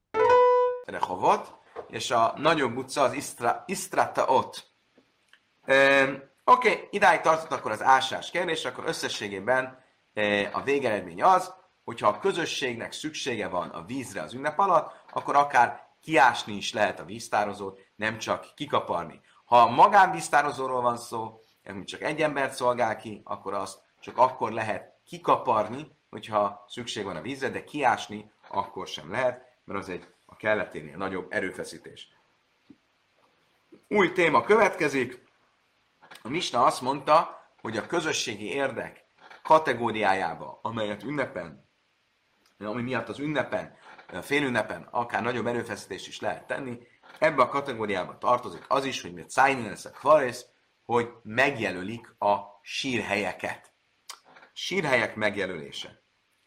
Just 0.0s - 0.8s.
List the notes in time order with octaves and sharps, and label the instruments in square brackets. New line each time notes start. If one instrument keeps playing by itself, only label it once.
[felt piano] A4
B4
A#5
B4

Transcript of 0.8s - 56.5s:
Rehovot, és a nagyobb utca az Istra, Istrataot. Oké, okay, idáig tartott akkor az ásás kérdés, akkor összességében a végeredmény az, hogyha a közösségnek szüksége van a vízre az ünnep alatt, akkor akár kiásni is lehet a víztározót, nem csak kikaparni. Ha magánvíztározóról van szó, ami csak egy embert szolgál ki, akkor azt csak akkor lehet kikaparni, hogyha szükség van a vízre, de kiásni akkor sem lehet, mert az egy a kelleténél nagyobb erőfeszítés. Új téma következik, a Misna azt mondta, hogy a közösségi érdek kategóriájába, amelyet ünnepen, ami miatt az ünnepen, félünnepen akár nagyobb erőfeszítést is lehet tenni, ebbe a kategóriába tartozik az is, hogy miért szájni lesz kvarész, hogy megjelölik a sírhelyeket. Sírhelyek megjelölése.